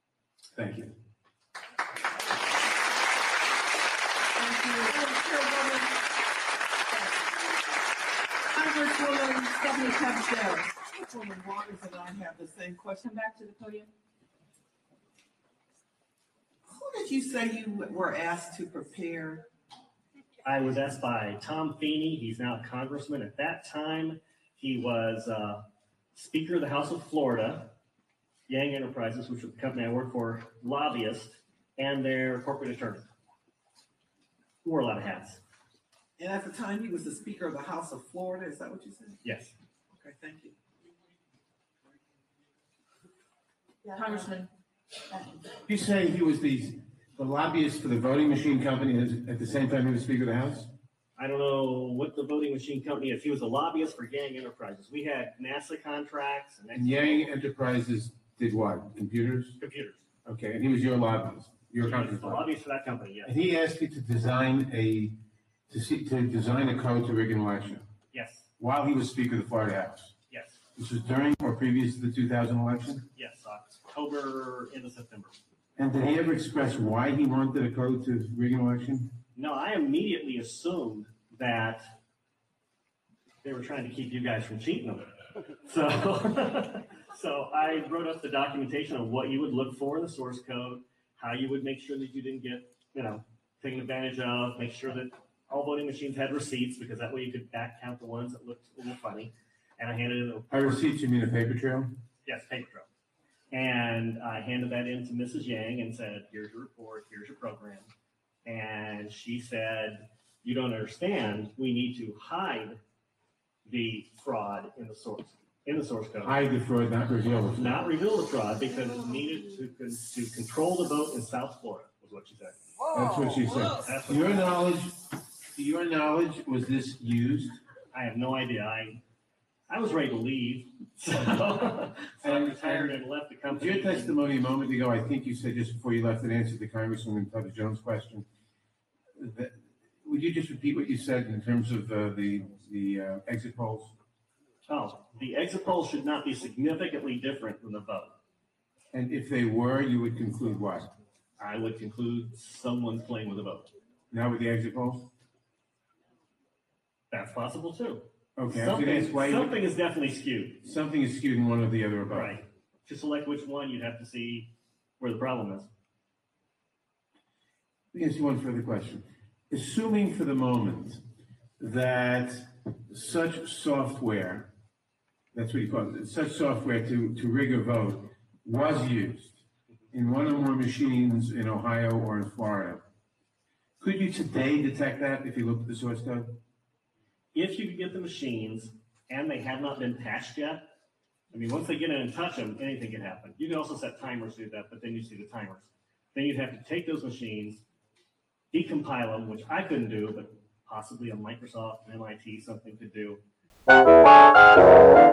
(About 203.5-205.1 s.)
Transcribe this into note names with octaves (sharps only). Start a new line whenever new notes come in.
C3 F#5
E2 E4
D4 G#4 A4 C#5 E5 G#5
G#2 G#4 F#5 G5 F6
C#2 F#2
E2 D3 F5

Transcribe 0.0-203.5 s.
Thank you. Congresswoman Stephanie Cavazos. Councilwoman Waters and I have the same question. Back to the podium. Who did you say you were asked to prepare? I was asked by Tom Feeney. He's now a congressman. At that time, he was uh, Speaker of the House of Florida, Yang Enterprises, which was the company I work for, lobbyist, and their corporate attorney. Wore a lot of hats. And at the time, he was the Speaker of the House of Florida. Is that what you said? Yes. Okay, thank you. Congressman, you saying he was the, the lobbyist for the voting machine company and at the same time he was Speaker of the House? I don't know what the voting machine company, if he was a lobbyist for Yang Enterprises. We had NASA contracts and And Yang Enterprises did what? Computers? computers. Okay, and he was your lobbyist, your He was company's the lobbyist. lobbyist for that company, yes. And he asked you to design a, to see, to design a code to rig an election Yes, while he was Speaker of the Florida House. yes, This was during or previous to the 2000 election? yes, uh, October into September. And did he ever express why he wanted a code to rig an election? No, I immediately assumed that they were trying to keep you guys from cheating them. So, so I wrote up the documentation of what you would look for in the source code, how you would make sure that you didn't get, you know, taken advantage of, make sure that all voting machines had receipts because that way you could back count the ones that looked a little funny. And I handed it. By receipts, you mean a paper trail? Yes, paper trail. And I handed that in to Mrs. Yang and said, here's your report, here's your program. And she said, you don't understand, we need to hide the fraud in the source, in the source code. Hide the fraud, not reveal the fraud. Not reveal the fraud because it's needed to, to control the vote in South Florida, was what she said. That's what she said. Your knowledge, to your knowledge, was this used? I have no idea. I, I was ready to leave. So so I retired and left the company. Your testimony a moment ago, I think you said just before you left, in answer to Congresswoman Tubbs Jones' question. that- Would you just repeat what you said in terms of uh, the, the uh, exit polls? Oh, the exit polls should not be significantly different than the vote. And if they were, you would conclude what? I would conclude someone's playing with the vote. Not with the exit polls? That's possible too. Okay, I was gonna Something, why something is definitely skewed. Something is skewed in one or the other about. Right. To select which one, you'd have to see where the problem is. Let me ask you one further question. Assuming for the moment that such software, that's what you call it, such software to, to rig a vote was used in one or more machines in Ohio or in Florida, could you today detect that if you looked at the source code? If you could get the machines and they have not been patched yet, I mean, once they get in and touch them, anything can happen. You can also set timers to do that, but then you see the timers. Then you'd have to take those machines, decompile them, which I couldn't do, but possibly a Microsoft, an MIT, something could do.